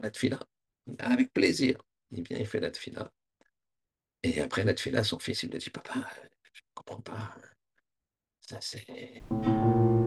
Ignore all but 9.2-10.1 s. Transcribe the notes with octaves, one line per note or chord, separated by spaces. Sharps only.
A2
A2
A#2